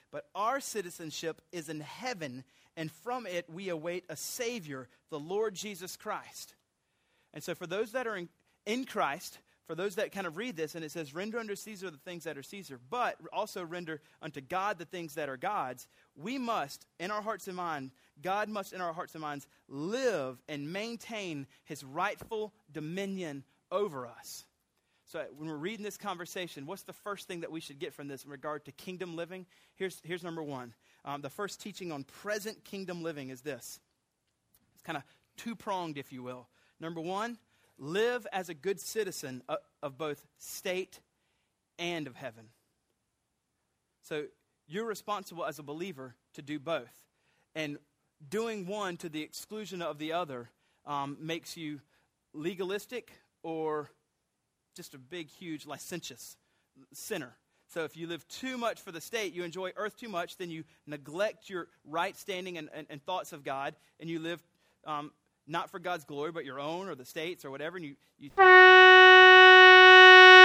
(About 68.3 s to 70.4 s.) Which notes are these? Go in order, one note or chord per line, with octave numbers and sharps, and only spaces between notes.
F#4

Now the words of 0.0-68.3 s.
"But our citizenship is in heaven, and from it we await a savior, the Lord Jesus Christ." And so for those that are in, in Christ, for those that kind of read this and it says render unto Caesar the things that are Caesar, but also render unto God the things that are God's, we must in our hearts and minds, God must in our hearts and minds live and maintain his rightful dominion over us. So when we're reading this conversation, what's the first thing that we should get from this in regard to kingdom living? Here's, here's number one. Um, the first teaching on present kingdom living is this. It's kind of two pronged, if you will. Number one, live as a good citizen of, both state and of heaven. So you're responsible as a believer to do both. And doing one to the exclusion of the other um, makes you legalistic or just a big, huge, licentious sinner. So if you live too much for the state, you enjoy earth too much, then you neglect your right standing and, and, and thoughts of God, and you live um, not for God's glory, but your own or the state's or whatever, and you, you